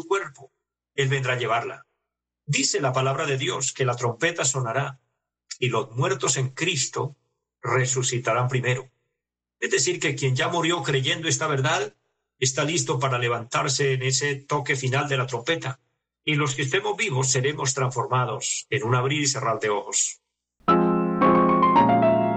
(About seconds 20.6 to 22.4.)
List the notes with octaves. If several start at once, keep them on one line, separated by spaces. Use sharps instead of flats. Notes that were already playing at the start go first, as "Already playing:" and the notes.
F3 G#3 C4 E6
F3 G#3 C4 C#6
C#6
C#6
C6
A#2 F3 G#3 C#4 A#5
F5
E5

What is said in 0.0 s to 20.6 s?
cuerpo. Él vendrá a llevarla. Dice la palabra de Dios que la trompeta sonará y los muertos en Cristo resucitarán primero. Es decir, que quien ya murió creyendo esta verdad está listo para levantarse en ese toque final de la trompeta y los que estemos vivos seremos transformados en un abrir y cerrar de ojos.